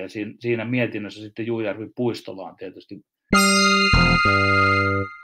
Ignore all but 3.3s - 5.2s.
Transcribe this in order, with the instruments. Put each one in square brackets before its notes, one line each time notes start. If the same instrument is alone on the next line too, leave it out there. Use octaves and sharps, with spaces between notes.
[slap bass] G3 [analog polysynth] D#6 F6 C7
[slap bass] E1 F3
G2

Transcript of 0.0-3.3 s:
Ja siinä, mietinnössä sitten Juujärvi Puistola on tietysti,